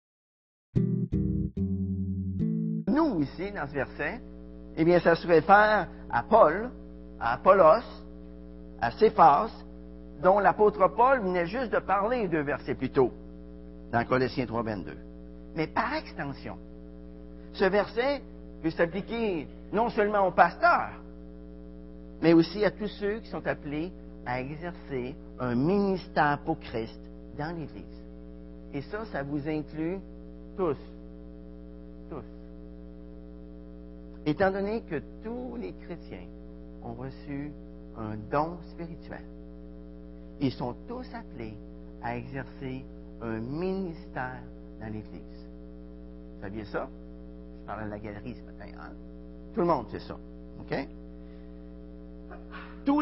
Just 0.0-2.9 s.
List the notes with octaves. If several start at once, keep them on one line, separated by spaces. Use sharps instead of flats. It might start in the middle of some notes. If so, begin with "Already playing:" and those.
B2 E3 F3 G3
B1 F2 D#3 G3
F#2 G3
E3 A3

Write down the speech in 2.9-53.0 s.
nous ici, dans ce verset, eh bien, ça se réfère à Paul, à Apollos, à Céphas, dont l'apôtre Paul venait juste de parler deux versets plus tôt, dans Colossiens 3, 22. Mais par extension, ce verset peut s'appliquer non seulement aux pasteurs, mais aussi à tous ceux qui sont appelés à exercer un ministère pour Christ dans l'Église. Et ça, ça vous inclut tous. Tous. Étant donné que tous les chrétiens ont reçu un don spirituel, ils sont tous appelés à exercer un ministère dans l'Église. Vous saviez ça? Je parlais à la galerie ce matin. Hein? Tout le monde sait ça. OK? Tous